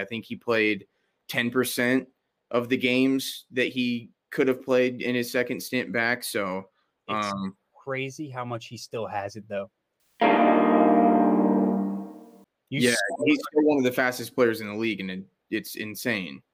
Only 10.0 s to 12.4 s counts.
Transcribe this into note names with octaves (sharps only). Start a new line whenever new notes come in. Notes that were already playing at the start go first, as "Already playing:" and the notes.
G2 D#3 G3 A#3